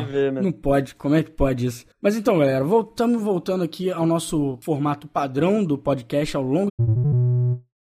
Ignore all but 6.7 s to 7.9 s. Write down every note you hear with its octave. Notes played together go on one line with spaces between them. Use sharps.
A#2
A2
B2
D3
B2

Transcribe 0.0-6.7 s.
ver, né? Não pode, como é que pode isso? Mas então, galera, voltamos voltando aqui ao nosso formato padrão do podcast ao longo